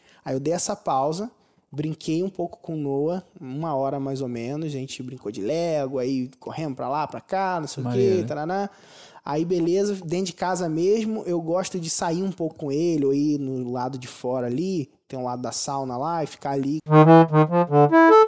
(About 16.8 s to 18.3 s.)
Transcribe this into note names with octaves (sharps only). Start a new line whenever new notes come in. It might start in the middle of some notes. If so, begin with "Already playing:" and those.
D#3
E3
D#3
F3
D3
E4
A4